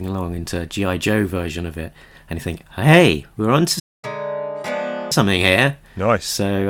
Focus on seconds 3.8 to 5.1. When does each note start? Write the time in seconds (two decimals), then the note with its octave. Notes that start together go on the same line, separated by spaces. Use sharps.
4.04 D3 G#3 D#4
4.64 F3 G#3 B3 D4